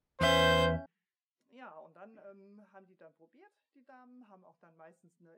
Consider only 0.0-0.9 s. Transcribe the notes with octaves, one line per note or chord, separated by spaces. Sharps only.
E2 C#4 B4 C5 E5 G6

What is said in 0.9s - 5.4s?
Ja, und dann ähm, haben die dann probiert, die Damen, haben auch dann meistens eine